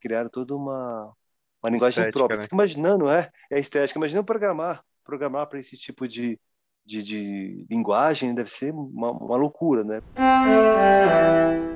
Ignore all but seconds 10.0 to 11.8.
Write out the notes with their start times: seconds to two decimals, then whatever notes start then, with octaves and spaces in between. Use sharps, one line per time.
10.18 C4
10.48 A3
10.76 G3
11.06 E3